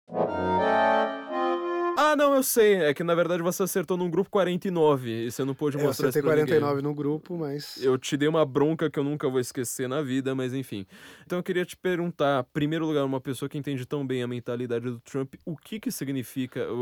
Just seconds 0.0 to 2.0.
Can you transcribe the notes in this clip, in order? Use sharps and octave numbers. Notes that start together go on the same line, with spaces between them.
A#2 E3 F3 G#3 A3 B3
F#2 D#4 F5
A3 C#4 A4 D5 D#5 G5
C4 F4 D#5
F4